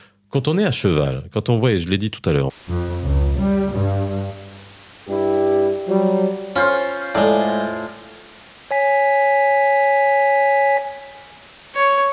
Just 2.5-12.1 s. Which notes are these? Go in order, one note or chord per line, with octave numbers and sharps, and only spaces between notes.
F2
C#2
G3
G2
G2 G3 E4 G4
F#3 G3
C#4 F4 C5
A2 G#3 D5
C#5 G#5 B6
C#5